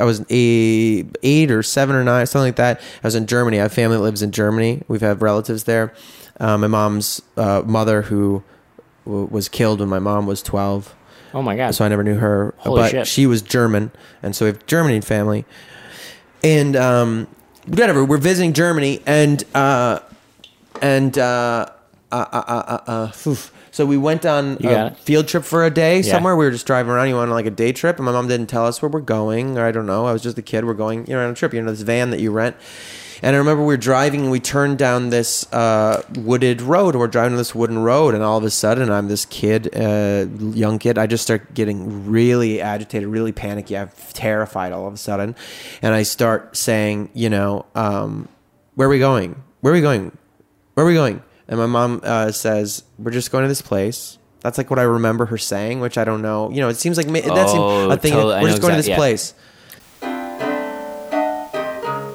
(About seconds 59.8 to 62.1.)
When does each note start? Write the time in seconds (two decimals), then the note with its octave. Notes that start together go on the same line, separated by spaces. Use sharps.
60.02 C4 D4 E4 F4 G4 B4
60.39 F#3 G3 A3 B3 C4 D4
61.11 A3 D4 D#5 E5 F#5
61.53 F2 A3 C4 G4 D#5
61.82 C#3 G#3 A#4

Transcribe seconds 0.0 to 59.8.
I was a eight or seven or nine, something like that. I was in Germany. I have family that lives in Germany. We've had relatives there. Uh, my mom's uh, mother, who w- was killed when my mom was 12. Oh my god. so I never knew her. Holy but shit. she was German, and so we have German family. And um, whatever, we're visiting Germany, and uh, and uh, uh, uh, uh, uh, so we went on You a got it. field trip for a day Yeah. somewhere. We were just driving around. You went on like a day trip, and my mom didn't tell us where we're going, or I don't know. I was just a kid. We're going, you know, on a trip. You know, this van that you rent. And I remember we were driving, and we turned down this uh, wooded road. We're driving this wooden road, and all of a sudden, I'm this kid, uh, young kid. I just start getting really agitated, really panicky. I'm terrified all of a sudden, and I start saying, you know, um, where are we going? Where are we going? Where are we going? And my mom uh, says, we're just going to this place. That's like what I remember her saying, which I don't know. You know, it seems like ma- that's Oh, a thing. totally. I We're know just going to exact- this yeah. place.